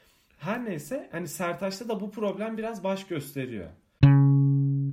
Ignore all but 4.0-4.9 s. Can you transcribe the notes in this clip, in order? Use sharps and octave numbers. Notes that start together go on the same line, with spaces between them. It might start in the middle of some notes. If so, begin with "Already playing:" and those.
C#3